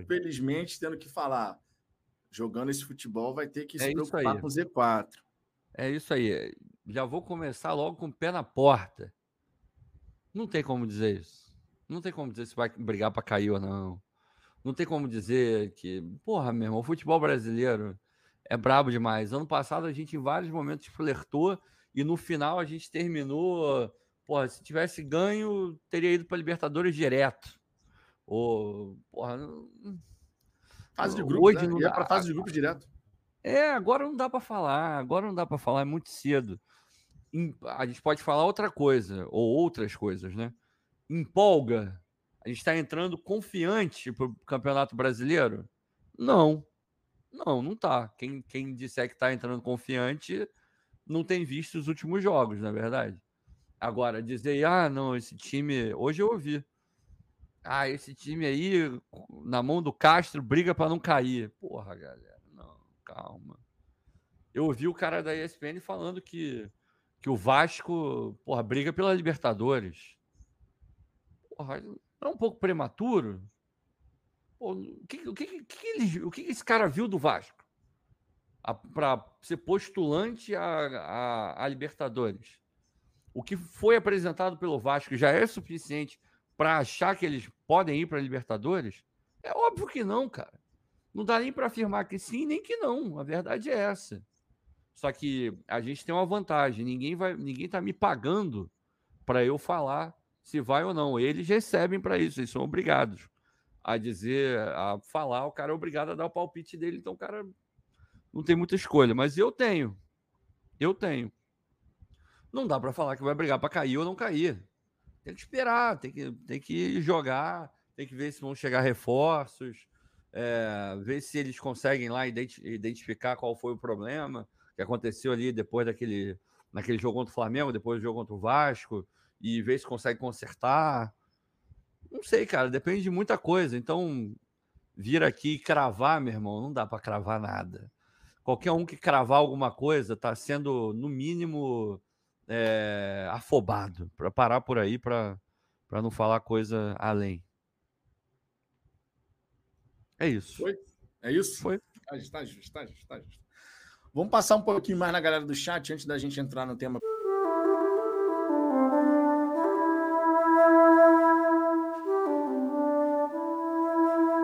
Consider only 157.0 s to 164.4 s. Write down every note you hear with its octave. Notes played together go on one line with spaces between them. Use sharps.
A4
A4
G4
E4
G4
E4
G4
A4
G4
E4
D4
C4
D4
E4
G4
E4
G4
D4
C4
D4
E4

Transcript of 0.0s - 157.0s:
infelizmente, tendo que falar, jogando esse futebol, vai ter que é se preocupar com o Z4. É isso aí. Já vou começar logo com o pé na porta. Não tem como dizer isso. Não tem como dizer se vai brigar para cair ou não. Não tem como dizer que, porra, meu irmão, o futebol brasileiro é brabo demais. Ano passado a gente em vários momentos flertou e no final a gente terminou, porra, se tivesse ganho, teria ido para Libertadores direto. Ou, porra, fase de grupo, hoje né? não dá para fase de grupo direto. É, agora não dá para falar, agora não dá para falar, é muito cedo. A gente pode falar outra coisa, ou outras coisas, né? Empolga. A gente está entrando confiante para o Campeonato Brasileiro? Não. Não, não tá. Quem, quem disser que está entrando confiante não tem visto os últimos jogos, na é verdade. Agora, dizer, ah, não, esse time. Hoje eu ouvi. Ah, esse time aí, na mão do Castro, briga para não cair. Porra, galera calma. Eu ouvi o cara da ESPN falando que, que o Vasco, porra, briga pela Libertadores. Porra, não é um pouco prematuro? Pô, o, que, o, que, que ele, o que esse cara viu do Vasco? Para ser postulante a, a, a Libertadores. O que foi apresentado pelo Vasco já é suficiente para achar que eles podem ir para a Libertadores? É óbvio que não, cara. Não dá nem para afirmar que sim, nem que não. A verdade é essa. Só que a gente tem uma vantagem. Ninguém vai, ninguém está me pagando para eu falar se vai ou não. Eles recebem para isso. Eles são obrigados a dizer, a falar. O cara é obrigado a dar o palpite dele. Então o cara não tem muita escolha. Mas eu tenho. Eu tenho. Não dá para falar que vai brigar para cair ou não cair. Tem que esperar, tem que, tem que jogar, tem que ver se vão chegar reforços, é, ver se eles conseguem lá identificar qual foi o problema que aconteceu ali depois daquele naquele jogo contra o Flamengo, depois do jogo contra o Vasco, e ver se consegue consertar. Não sei, cara, depende de muita coisa. Então, vir aqui e cravar, meu irmão, não dá para cravar nada. Qualquer um que cravar alguma coisa está sendo, no mínimo, é, afobado. Para parar por aí, para não falar coisa além. É isso. Foi? É isso? Foi. Está justo, está justo, está justo. Vamos passar um pouquinho mais na galera do chat antes da gente entrar no tema